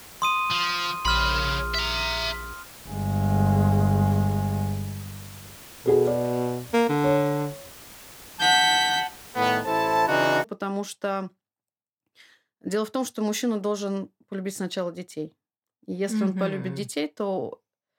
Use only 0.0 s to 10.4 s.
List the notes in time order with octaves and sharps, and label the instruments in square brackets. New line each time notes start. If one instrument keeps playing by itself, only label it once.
[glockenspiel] C6 D#6 D#7
[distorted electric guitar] F3
[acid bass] A#1 [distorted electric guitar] C#3 B5 [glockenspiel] C6 F6
[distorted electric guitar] E5 A#5
[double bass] G1 G#3
[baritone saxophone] B2 [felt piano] F#4 G#4 A4
[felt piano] D5
[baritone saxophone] A#3
D3
[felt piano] C#5
[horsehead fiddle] F#5 A5 [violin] G6 B6
[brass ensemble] A2 D#3 A3 B3
A1 E4 A4 C5 A5
C#3 E3 D4 D#4 F4 F#4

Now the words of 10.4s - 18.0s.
Потому что дело в том, что мужчина должен полюбить сначала детей. И если он Мгм. полюбит детей, то